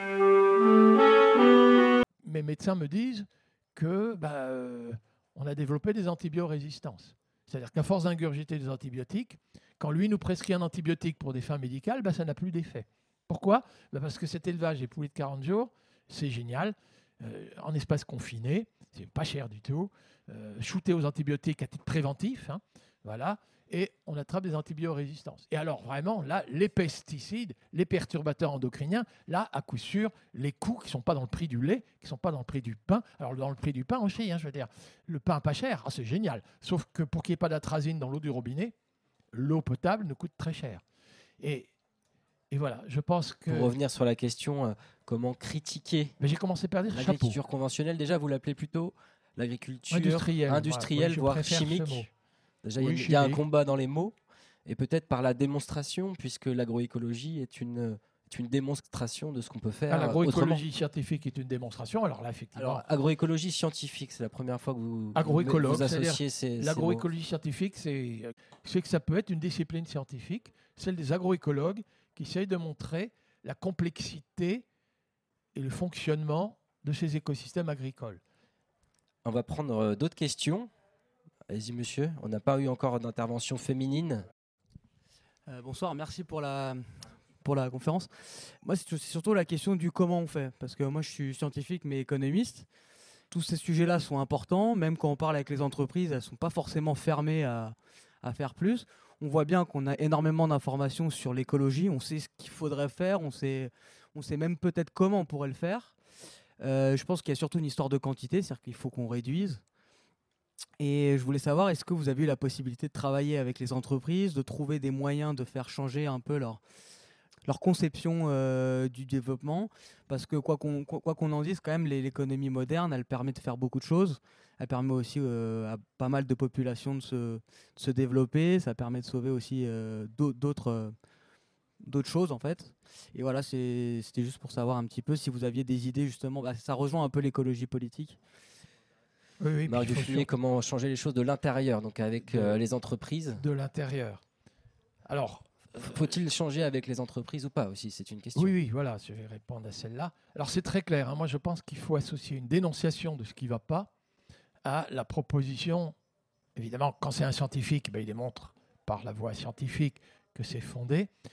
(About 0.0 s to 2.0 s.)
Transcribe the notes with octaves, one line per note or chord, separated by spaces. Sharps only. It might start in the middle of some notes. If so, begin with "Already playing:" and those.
Already playing: G3
G4
A3
C#4 A4
B3 G4
F#4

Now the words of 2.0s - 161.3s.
mes médecins me disent que bah, euh, on a développé des antibiorésistances. C'est-à-dire qu'à force d'ingurgiter des antibiotiques, quand lui nous prescrit un antibiotique pour des fins médicales, bah, ça n'a plus d'effet. Pourquoi Bah, Parce que cet élevage des poulets de 40 jours, c'est génial. Euh, en espace confiné, c'est pas cher du tout. Euh, shooté aux antibiotiques à titre préventif, hein, voilà, et on attrape des antibiorésistances. Et alors vraiment, là, les pesticides, les perturbateurs endocriniens, là, à coup sûr, les coûts qui sont pas dans le prix du lait, qui sont pas dans le prix du pain. Alors dans le prix du pain aussi, hein, je veux dire, le pain pas cher, ah, c'est génial. Sauf que pour qu'il n'y ait pas d'atrazine dans l'eau du robinet, l'eau potable nous coûte très cher. Et, et voilà, je pense que. Pour revenir sur la question, euh, comment critiquer Mais j'ai commencé par dire chapeau. l'agriculture conventionnelle Déjà, vous l'appelez plutôt l'agriculture Industrielle, industrielle, voilà. Voire chimique. Déjà, il y a- Oui, il y, a un combat dans les mots, et peut-être par la démonstration, puisque l'agroécologie est une, est une démonstration de ce qu'on peut faire Ah. L'agroécologie scientifique est une démonstration. Alors là, effectivement, Alors, agroécologie scientifique, c'est la première fois que vous, vous associez ces. L'agroécologie scientifique, c'est c'est que ça peut être une discipline scientifique, celle des agroécologues qui essayent de montrer la complexité et le fonctionnement de ces écosystèmes agricoles. On va prendre euh, d'autres questions. Allez-y, monsieur. On n'a pas eu encore d'intervention féminine. Euh, bonsoir, merci pour la, pour la conférence. Moi, c'est c'est surtout la question du comment on fait. Parce que moi, je suis scientifique, mais économiste. Tous ces sujets-là sont importants. Même quand on parle avec les entreprises, elles ne sont pas forcément fermées à, à faire plus. On voit bien qu'on a énormément d'informations sur l'écologie. On sait ce qu'il faudrait faire. On sait, on sait même peut-être comment on pourrait le faire. Euh, je pense qu'il y a surtout une histoire de quantité, c'est-à-dire qu'il faut qu'on réduise. Et je voulais savoir, est-ce que vous avez eu la possibilité de travailler avec les entreprises, de trouver des moyens de faire changer un peu leur, leur conception euh, du développement Parce que quoi qu'on quoi qu'on en dise, quand même, l'économie moderne, elle permet de faire beaucoup de choses. Elle permet aussi euh, à pas mal de populations de se, de se développer. Ça permet de sauver aussi euh, d'au- d'autres d'autres choses, en fait. Et voilà, c'était juste pour savoir un petit peu si vous aviez des idées, justement. Bah, ça rejoint un peu l'écologie politique. Oui, oui, Marc Dufumier, comment changer les choses de l'intérieur, donc avec euh, les entreprises de l'intérieur. Alors, Faut-il changer avec les entreprises ou pas aussi? C'est une question. oui, oui, voilà, je vais répondre à celle-là. Alors, c'est très clair. hein. Moi, je pense qu'il faut associer une dénonciation de ce qui ne va pas à la proposition. Évidemment, quand c'est un scientifique, ben, il démontre par la voie scientifique que c'est fondé.